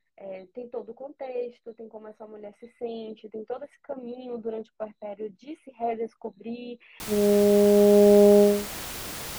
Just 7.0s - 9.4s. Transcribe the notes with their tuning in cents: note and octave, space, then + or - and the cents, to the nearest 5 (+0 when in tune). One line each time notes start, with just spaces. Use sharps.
G#3 -25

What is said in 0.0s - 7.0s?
É, tem todo o contexto, tem como essa mulher se sente, tem todo esse caminho durante o puerpério de se redescobrir,